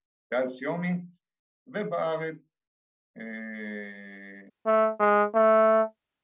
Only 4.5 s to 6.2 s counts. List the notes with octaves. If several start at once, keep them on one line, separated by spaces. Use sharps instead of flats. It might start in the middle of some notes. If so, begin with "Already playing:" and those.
A3
G#3
A3